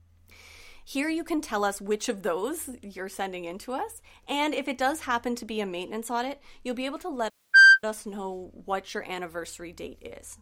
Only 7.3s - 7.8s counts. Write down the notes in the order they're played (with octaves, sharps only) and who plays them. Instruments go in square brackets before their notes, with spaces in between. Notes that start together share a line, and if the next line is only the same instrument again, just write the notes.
[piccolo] G6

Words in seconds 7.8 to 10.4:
us know what your anniversary date is.